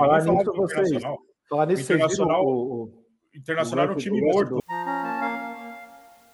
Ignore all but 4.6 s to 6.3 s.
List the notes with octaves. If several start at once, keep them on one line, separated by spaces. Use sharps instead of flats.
F3 A#5
C#4 A#5
A#3 A5
A#3 F5
A#3
A#3